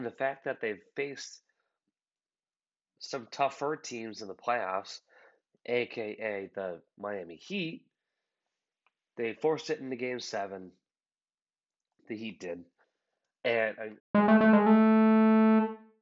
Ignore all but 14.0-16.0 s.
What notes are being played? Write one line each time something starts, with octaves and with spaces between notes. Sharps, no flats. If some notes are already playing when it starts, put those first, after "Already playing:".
G#3
A3
A3
G#3
A3